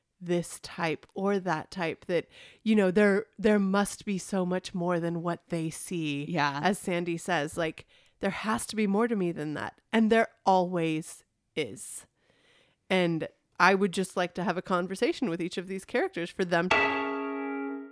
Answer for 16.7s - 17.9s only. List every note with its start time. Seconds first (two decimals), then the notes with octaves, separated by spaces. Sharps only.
16.71 C#4 G#4 A#4 C#5 E5 A5